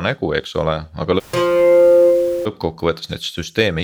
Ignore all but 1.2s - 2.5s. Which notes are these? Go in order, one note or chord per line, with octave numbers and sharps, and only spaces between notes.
F3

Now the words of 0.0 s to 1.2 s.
nägu, eks ole, aga